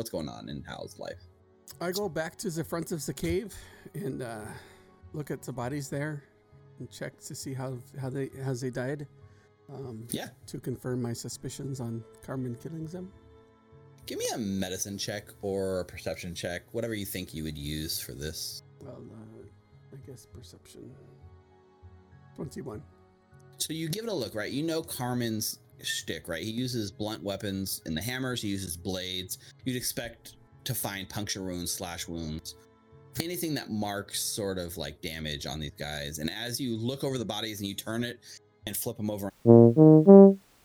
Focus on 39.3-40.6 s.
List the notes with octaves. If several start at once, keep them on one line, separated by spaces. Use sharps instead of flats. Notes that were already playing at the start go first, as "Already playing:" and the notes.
A#2
D#3
G3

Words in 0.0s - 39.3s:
What's going on in Hal's life? I go back to the front of the cave and uh, look at the bodies there and check to see how how they how they died. Um, Yeah. To confirm my suspicions on Carman killing them. Give me a medicine check or a perception check, whatever you think you would use for this. Well, uh, I guess perception. Twenty-one. So you give it a look, right? You know Carman's shtick, right? He uses blunt weapons in the hammers. He uses blades. You'd expect to find puncture wounds, slash wounds, anything that marks sort of like damage on these guys. And as you look over the bodies and you turn it and flip them over